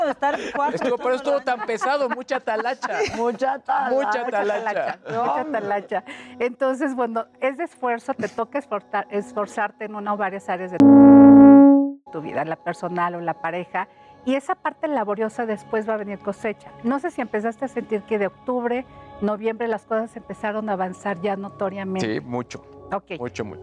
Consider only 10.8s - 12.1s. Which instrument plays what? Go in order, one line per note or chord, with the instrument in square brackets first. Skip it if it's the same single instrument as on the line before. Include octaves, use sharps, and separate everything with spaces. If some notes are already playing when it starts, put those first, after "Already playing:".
Already playing: [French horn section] A#2 A3 C#4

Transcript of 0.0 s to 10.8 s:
estar cuatro Estuvo, pero estuvo tan pesado, mucha talacha. Mucha talacha. Mucha talacha. Mucha talacha. Entonces, bueno, es de esfuerzo, te toca esforzar- esforzarte en una o varias áreas de